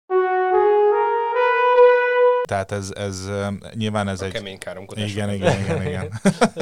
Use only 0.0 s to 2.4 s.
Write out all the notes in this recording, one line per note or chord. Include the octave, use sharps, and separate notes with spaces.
F#4
G#4
A#4
B4
B4